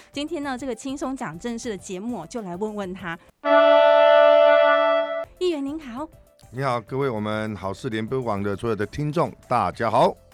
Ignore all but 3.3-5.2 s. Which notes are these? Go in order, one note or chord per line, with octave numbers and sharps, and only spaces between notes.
D4 E5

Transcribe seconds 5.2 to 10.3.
议员您好，你好，各位我们好事联播网的所有的听众，大家好。